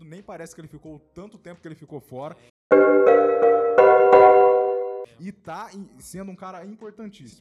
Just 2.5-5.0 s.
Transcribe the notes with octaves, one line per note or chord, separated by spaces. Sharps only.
D4 G4 B4 D#5
A#4 D5 F5
A#4 D5 F5
G4 B4 D#5 F#5 B5
G4 B4 D#5 F#5 B5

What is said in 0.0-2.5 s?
Nem parece que ele ficou tanto tempo que ele ficou fora.